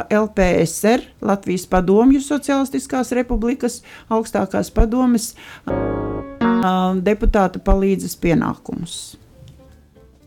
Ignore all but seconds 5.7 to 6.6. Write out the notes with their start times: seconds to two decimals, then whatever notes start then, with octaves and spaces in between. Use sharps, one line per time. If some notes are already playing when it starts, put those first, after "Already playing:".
Already playing: G#1 G#2 F3 A#3 C#4
6.41 F#3 A#3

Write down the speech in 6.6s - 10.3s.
deputāta palīdzes pienākumus.